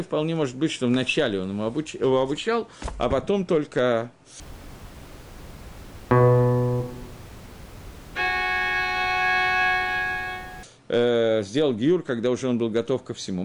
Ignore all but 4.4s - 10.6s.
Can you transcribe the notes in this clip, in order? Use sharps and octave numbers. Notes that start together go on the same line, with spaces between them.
B2
F#4 G#5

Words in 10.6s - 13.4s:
э, сделал Гиюр, когда уже он был готов ко всему.